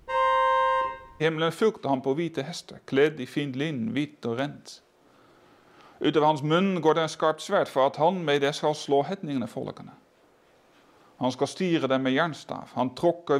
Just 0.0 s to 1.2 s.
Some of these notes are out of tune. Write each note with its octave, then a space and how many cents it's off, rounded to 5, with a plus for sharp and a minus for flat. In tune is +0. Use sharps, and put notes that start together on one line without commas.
C5 +5 A#5 +0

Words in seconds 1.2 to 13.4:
himmelen fulgte ham på hvite hester, kledd i fint linn, hvitt og rent. Utover hans munn går det en skarpt sverd for at han med det skal slå hetningene folkene. Han skal styre dem med jernstav. Han tråkker